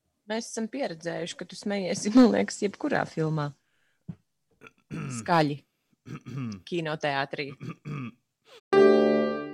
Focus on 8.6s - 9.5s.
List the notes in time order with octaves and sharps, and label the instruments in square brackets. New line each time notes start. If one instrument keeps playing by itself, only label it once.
[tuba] D2 [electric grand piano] G4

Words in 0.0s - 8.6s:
Mēs esam pieredzējuši, ka tu smejies, man liekas, jebkurā filmā. Skaļi. Kinoteātrī.